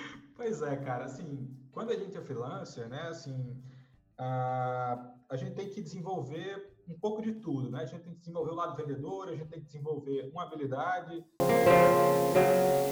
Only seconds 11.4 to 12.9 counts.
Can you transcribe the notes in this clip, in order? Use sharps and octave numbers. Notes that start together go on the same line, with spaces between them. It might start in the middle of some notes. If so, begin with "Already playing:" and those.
Already playing: C#3 F3 C4
A#3
C#3 F3 C4
C#3 F#3